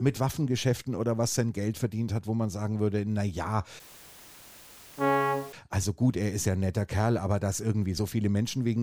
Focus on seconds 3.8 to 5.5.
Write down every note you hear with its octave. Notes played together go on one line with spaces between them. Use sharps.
C#3 C#4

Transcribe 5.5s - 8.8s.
also gut, er ist ja ein netter Kerl, aber dass irgendwie so viele Menschen wegen